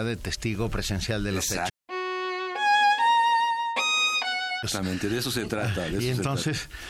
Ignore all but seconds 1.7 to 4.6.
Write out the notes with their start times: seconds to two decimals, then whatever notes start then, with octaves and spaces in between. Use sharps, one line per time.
1.90 F#4
2.58 G#5
3.01 A#5
3.77 D#6
4.24 F#5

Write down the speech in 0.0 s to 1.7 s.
de testigo presencial de los hechos.